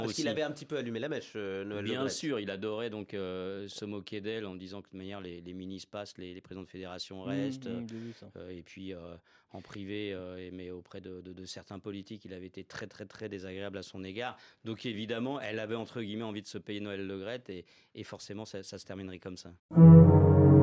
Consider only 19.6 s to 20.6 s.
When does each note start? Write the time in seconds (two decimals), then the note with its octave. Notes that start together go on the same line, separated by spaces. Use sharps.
19.73 F#2 C#3 E3
20.10 D#3